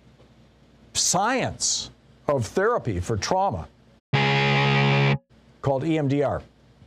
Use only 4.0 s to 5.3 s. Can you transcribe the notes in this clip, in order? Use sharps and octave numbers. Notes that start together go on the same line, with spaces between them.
C#2 G#4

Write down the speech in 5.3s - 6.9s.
called EMDR.